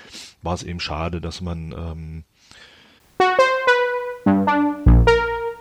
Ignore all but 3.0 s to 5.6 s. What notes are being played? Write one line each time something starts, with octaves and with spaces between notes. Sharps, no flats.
F#4
C5
B4
G2
D4
A#1
A#4